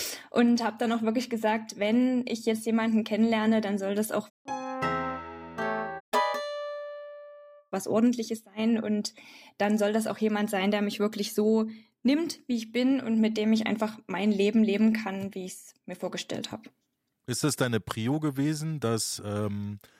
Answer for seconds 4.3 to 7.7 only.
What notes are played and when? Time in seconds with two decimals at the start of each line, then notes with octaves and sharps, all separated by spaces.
4.48 C4 G#5
4.82 E2 G#4 C5 E5 A#5 A#6
5.58 A3 G4 C#5
6.13 B4 D5 D#5 G#5
6.34 D5